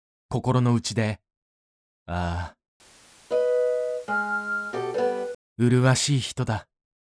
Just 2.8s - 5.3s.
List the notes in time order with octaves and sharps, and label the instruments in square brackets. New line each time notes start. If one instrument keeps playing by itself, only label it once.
[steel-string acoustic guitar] B4 D#5
[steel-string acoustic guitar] G#3 [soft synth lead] F6
[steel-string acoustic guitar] B2 G4 A4
[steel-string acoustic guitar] G3 B3 [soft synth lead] B4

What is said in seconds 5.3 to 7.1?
麗しい人だ。